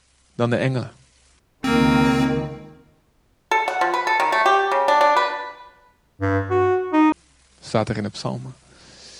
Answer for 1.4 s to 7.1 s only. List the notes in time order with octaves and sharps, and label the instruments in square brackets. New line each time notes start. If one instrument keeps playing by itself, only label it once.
[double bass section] C#2 D#3 [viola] A#3 [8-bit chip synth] C4
[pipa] A4
F#5
F3
B4
A4
D#3
A3
G4
C#3
D4
D4
B4
[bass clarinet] G2
F#4
D#4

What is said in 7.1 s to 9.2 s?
staat er in de psalmen.